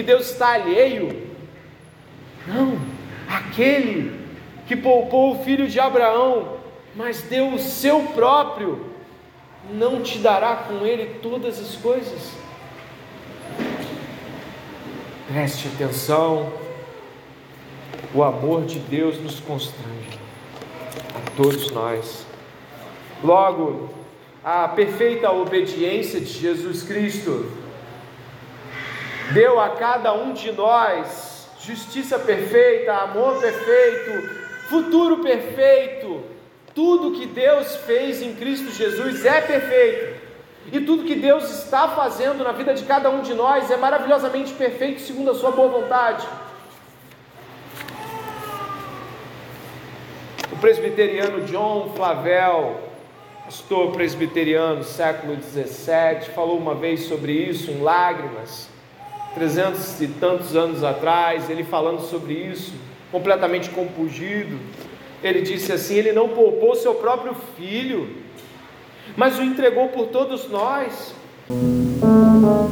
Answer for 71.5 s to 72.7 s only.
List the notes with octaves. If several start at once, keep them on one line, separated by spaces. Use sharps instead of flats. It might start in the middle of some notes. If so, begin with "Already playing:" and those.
Already playing: B2 B3
E2
C#3
E2 A3
C#3 A3
A3
E2 G#3